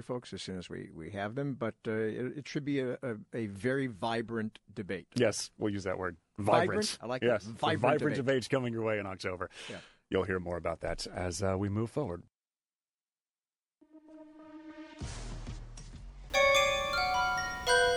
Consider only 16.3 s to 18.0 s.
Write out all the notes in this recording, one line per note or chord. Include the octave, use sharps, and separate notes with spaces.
C#5 D5 G5 C#6 C#7
D6 C7 D7 D#7
F#5 F6
B5
A#6
B4 F5 B5 F#6 G6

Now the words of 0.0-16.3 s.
folks as soon as we, we have them. But uh, it, it, should be a, a, a, very vibrant debate. Yes, we'll use that word. Vibrant. vibrant? I like yes, that. Vibrant, vibrant debate. debates coming your way in October. Yeah. You'll hear more about that as uh, we move forward.